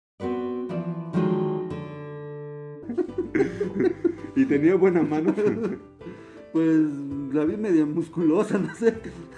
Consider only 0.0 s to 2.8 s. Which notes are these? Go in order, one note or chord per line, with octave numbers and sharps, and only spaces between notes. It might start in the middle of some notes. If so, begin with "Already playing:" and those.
B3 C4 F#4 B4 D5
E3 F3 E4 F4 D5
D3 D#3 F3 F#3 G#3 F4
D3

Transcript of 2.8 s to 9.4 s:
¿Y tenía buena mano? pues la vi media musculosa, no sé.